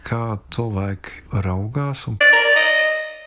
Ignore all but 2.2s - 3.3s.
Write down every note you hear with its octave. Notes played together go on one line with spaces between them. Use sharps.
D5
A#4
D5
D#5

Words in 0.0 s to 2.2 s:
kā cilvēki raugās un